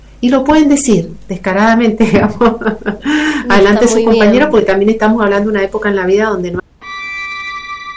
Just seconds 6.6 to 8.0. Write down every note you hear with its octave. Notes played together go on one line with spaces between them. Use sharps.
D6 B6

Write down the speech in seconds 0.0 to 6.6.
y lo pueden decir descaradamente, digamos, adelante sus compañeros, porque también estamos hablando de una época en la vida donde no